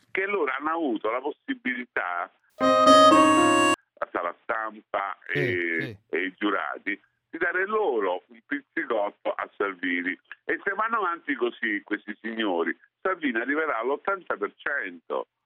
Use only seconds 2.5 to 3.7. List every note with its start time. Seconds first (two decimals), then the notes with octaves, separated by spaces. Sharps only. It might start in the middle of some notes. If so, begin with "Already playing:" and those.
2.61 C4 D#5
2.86 C#4 D#5
3.11 D#4 C#5
3.37 F4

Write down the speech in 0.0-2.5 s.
Che loro hanno avuto la possibilità,